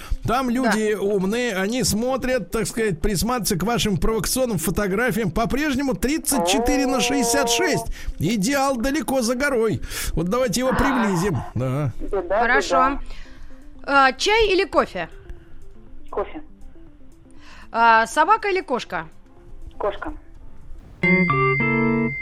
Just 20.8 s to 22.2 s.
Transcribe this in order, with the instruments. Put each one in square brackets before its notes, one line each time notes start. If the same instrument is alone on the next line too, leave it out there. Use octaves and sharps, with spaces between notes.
[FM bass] F3 [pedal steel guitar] F#3 [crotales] C7
[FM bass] C#3 [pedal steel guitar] G4 D6
[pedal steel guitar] A#3 E4 A4